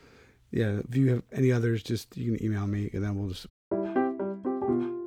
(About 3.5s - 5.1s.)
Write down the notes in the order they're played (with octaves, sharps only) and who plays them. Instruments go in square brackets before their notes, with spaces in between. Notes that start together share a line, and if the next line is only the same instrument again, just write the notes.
[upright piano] G3 [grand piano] E4
[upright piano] C4 G4
G3
C4 G4
[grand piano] G4
[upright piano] B2 [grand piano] F4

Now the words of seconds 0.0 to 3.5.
yeah, if you have any others, just you can email me, and then we'll just